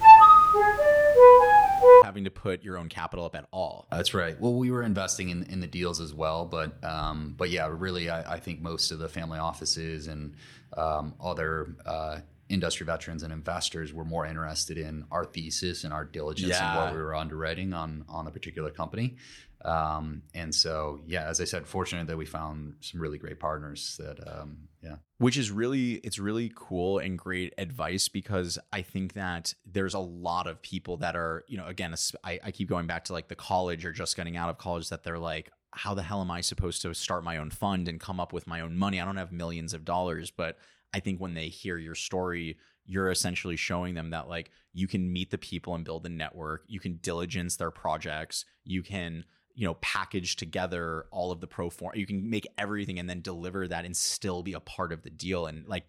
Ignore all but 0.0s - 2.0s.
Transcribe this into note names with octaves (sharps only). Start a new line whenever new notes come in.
A5
D#6
G#4
D5
B4
G#5
G5
B4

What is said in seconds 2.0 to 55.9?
having to put your own capital up at all. That's right. Well, we were investing in, in the deals as well, but um, but yeah, really, I, I, think most of the family offices and um, other uh, industry veterans and investors were more interested in our thesis and our diligence yeah. and what we were underwriting on on the particular company. Um, and so, yeah, as I said, fortunate that we found some really great partners that, um, yeah. Which is really, it's really cool and great advice because I think that there's a lot of people that are, you know, again, I, I keep going back to like the college or just getting out of college that they're like, how the hell am I supposed to start my own fund and come up with my own money? I don't have millions of dollars, but I think when they hear your story, you're essentially showing them that like you can meet the people and build a network, you can diligence their projects, you can you know package together all of the pro forma you can make everything and then deliver that and still be a part of the deal. And like